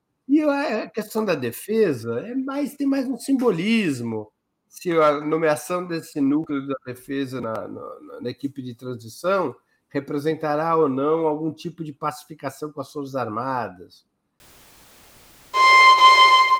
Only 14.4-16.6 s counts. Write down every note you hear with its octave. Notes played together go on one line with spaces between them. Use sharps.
C6
C6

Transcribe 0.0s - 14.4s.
E a questão da defesa é mais, tem mais um simbolismo. Se a nomeação desse núcleo da defesa na, na, na equipe de transição representará ou não algum tipo de pacificação com as Forças Armadas,